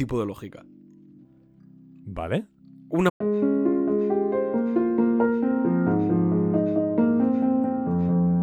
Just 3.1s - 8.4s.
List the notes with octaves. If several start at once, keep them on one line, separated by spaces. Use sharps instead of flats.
G#3
C#4
F4
G#3
G4
C5
A#3
F4
A#3
A#4
C4
F3
G#2
F3
G#3
D#4
D#4
A#3
C4
C4
C4
F2
F2